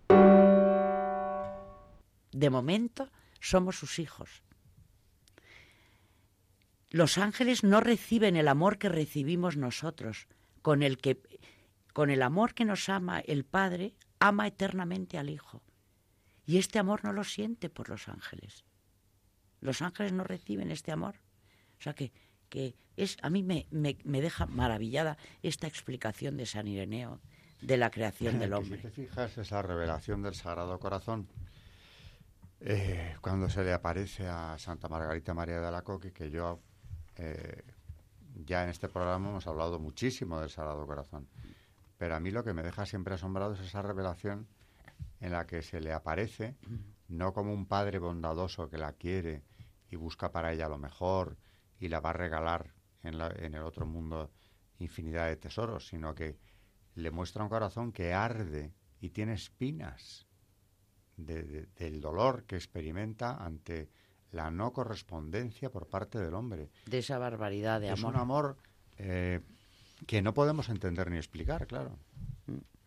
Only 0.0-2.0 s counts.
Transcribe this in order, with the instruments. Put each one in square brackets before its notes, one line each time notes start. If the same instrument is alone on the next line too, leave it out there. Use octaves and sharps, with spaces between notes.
[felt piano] G3 F#4